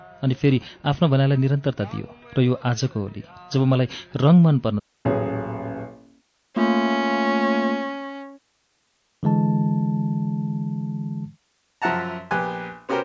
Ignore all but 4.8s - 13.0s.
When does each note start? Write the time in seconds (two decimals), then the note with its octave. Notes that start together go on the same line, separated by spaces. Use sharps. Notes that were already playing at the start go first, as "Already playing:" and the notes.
5.05 D#1 A1 F#3 C#4 G#4
6.56 A3 A#3 C#4 F4
9.23 D3 E3 G#3 A5
11.82 F#2 F3 E5 F#5 A5 A#5
12.31 A#1 B3 G4 G#5 F#6
12.89 B3 C#4 F#4 G4 A#4 C5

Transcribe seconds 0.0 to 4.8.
अनि फेरि आफ्नो भनाइलाई निरन्तरता दियो र यो आजको होली। जब मलाई रङ मन पर्न